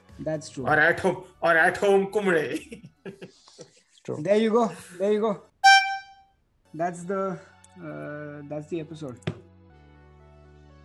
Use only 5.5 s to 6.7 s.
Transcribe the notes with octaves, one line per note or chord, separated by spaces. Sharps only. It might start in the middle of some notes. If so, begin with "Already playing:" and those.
G5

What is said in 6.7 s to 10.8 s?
That's the uh, that's the episode.